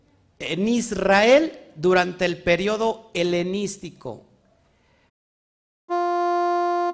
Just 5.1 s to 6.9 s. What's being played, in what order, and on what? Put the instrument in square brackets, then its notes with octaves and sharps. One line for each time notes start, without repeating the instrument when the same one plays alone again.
[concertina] F4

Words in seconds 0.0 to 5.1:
En Israel durante el periodo helenístico.